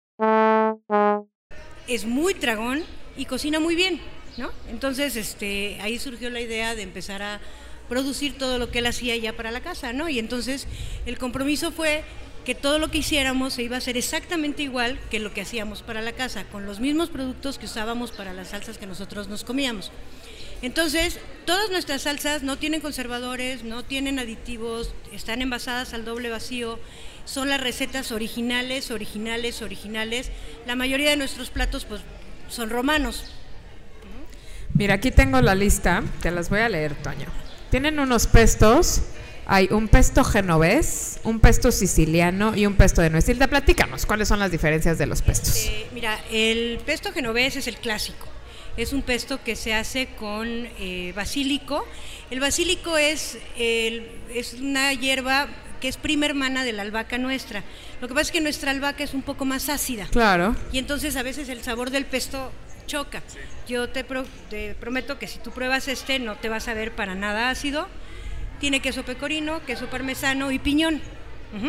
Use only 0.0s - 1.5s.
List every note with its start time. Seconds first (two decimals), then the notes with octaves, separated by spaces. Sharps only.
0.21 A3
0.91 G#3